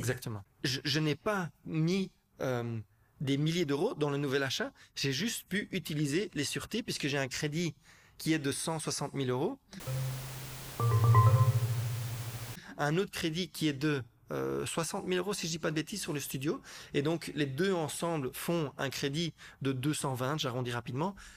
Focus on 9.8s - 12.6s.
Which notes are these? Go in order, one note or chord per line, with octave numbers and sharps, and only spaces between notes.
C3
A#2
G#2
A#2
G#2
C3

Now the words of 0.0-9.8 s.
Exactement. Je, je n'ai pas mis euh, des milliers d'euros dans le nouvel achat. J'ai juste pu utiliser les sûretés puisque j'ai un crédit qui est de 160 000 euros,